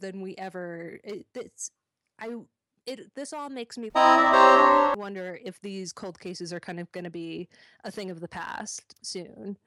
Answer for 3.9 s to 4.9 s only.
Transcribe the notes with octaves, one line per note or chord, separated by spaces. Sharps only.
C4 E4 D#5 A#5
D5 E5
C4 G4 C5 C#5 A#5
D4 C#5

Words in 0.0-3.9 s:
than we ever it, it's i it this all makes me